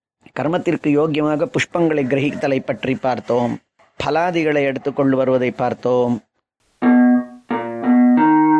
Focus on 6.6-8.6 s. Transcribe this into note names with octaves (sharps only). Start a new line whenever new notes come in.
B2
A#2
B2
D#3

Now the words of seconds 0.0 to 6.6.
கர்மத்திற்கு யோக்கியமாக புஷ்பங்களை கிரகித்தலை பற்றி பார்த்தோம். பலாதிகளை எடுத்துக்கொண்டு வருவதை பார்த்தோம்.